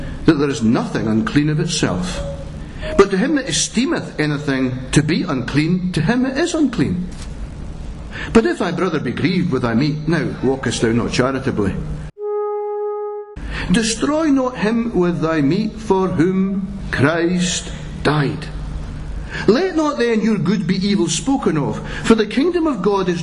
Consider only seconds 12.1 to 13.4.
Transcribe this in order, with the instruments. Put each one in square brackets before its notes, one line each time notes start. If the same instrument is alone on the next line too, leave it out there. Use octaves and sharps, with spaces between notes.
[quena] G#4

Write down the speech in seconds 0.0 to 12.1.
that there is nothing unclean of itself. But to him that esteemeth anything to be unclean, to him it is unclean. But if thy brother be grieved with thy meat, now walkest thou not charitably.